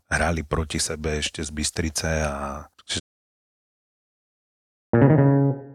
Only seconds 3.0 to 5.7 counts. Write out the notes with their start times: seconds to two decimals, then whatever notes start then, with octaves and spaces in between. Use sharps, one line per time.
4.93 A#2
5.02 C#3
5.10 D#3
5.18 C#3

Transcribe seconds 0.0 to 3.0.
Hrali proti sebe ešte z Bystrice a